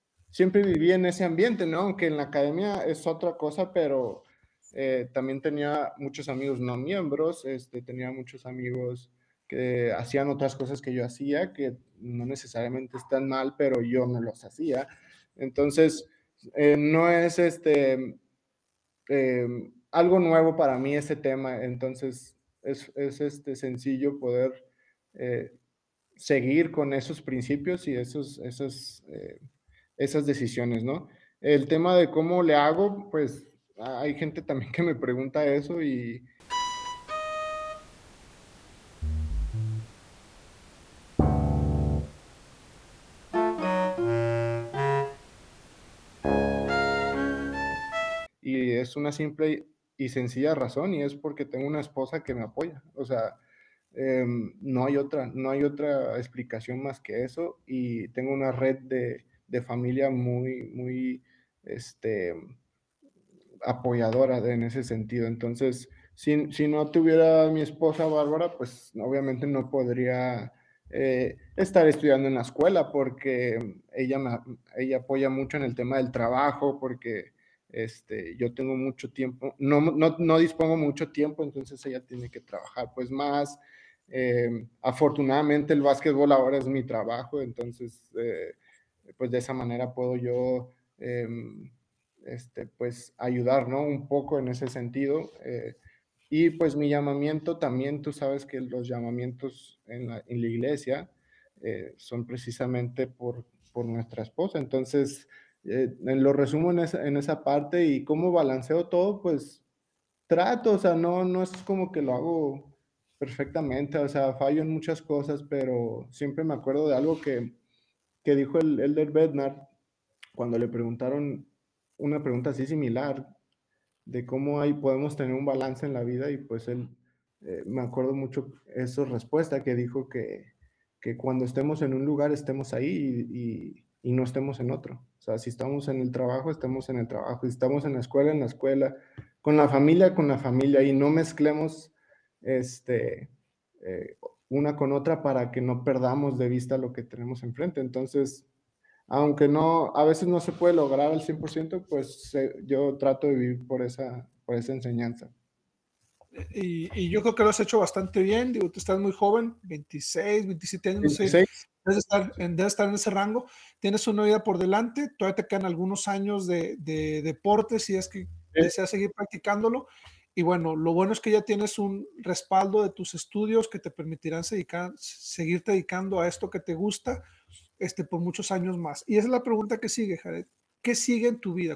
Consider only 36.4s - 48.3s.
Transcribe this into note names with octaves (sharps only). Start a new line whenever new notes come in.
B5
D#5
D#2
G#1
A2
D2 G2 C3
A3 F4 A4
F#3 D#4 A#4 D#5
A#2 F4
C#3 G4
C#2 G#2 G#5
F5 A#5
C#4 G6
A5
E5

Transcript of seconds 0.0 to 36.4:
siempre viví en ese ambiente, ¿no? Aunque en la academia es otra cosa, pero también tenía muchos amigos no miembros, este, tenía muchos amigos que hacían otras cosas que yo hacía, que no necesariamente están mal, pero yo no los hacía. Entonces, eh, no es este, eh, algo nuevo para mí ese tema, entonces es, es este, sencillo poder eh, seguir con esos principios y esos, esos, esas decisiones, ¿no? El tema de cómo le hago, pues hay gente también que me pregunta eso y,